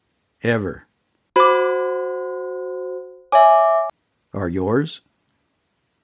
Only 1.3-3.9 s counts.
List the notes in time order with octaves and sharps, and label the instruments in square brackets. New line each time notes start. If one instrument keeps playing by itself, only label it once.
[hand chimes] F#4 C5 [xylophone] B5 D6
[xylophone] C#5 G#5 [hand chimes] E5 D6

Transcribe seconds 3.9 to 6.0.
Are yours?